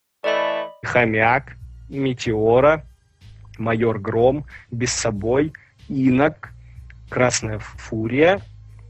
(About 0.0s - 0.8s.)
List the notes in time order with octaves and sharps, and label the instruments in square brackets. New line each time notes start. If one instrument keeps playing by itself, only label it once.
[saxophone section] E3 A3 [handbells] D5 D#5 B5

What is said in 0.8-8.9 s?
Хомяк, Метеора, Майор Гром, Без собой, Инок, Красная Фурия,